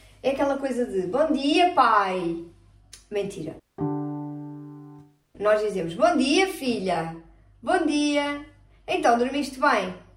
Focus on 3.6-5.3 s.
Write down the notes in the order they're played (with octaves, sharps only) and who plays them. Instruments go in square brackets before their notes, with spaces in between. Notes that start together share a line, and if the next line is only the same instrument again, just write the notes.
[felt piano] D3 D4 G4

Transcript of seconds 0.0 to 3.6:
É aquela coisa de bom dia, pai. Mentira.